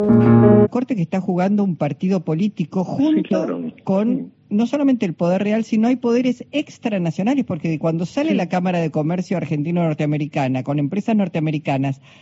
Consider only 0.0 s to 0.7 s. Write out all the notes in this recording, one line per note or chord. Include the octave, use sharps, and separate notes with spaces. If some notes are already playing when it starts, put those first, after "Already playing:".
Already playing: G#3
A#2
A#2
G#3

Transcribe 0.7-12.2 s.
Corte que está jugando un partido político junto con no solamente el poder real, sino hay poderes extranacionales, porque cuando sale la Cámara de Comercio argentino-norteamericana con empresas norteamericanas